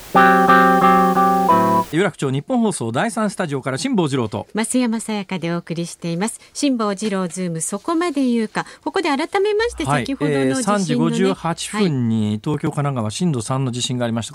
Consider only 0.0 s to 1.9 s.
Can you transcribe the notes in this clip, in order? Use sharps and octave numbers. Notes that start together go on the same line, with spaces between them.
F#3 C4 G4
F#3 C4 G4
F#3 C4 G4
F#3 C4 G4
A2 F#3 C4 E4 B4